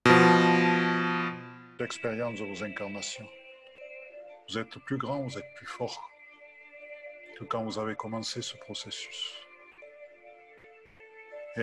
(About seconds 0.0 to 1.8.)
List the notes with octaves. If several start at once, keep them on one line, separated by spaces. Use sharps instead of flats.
B2 F3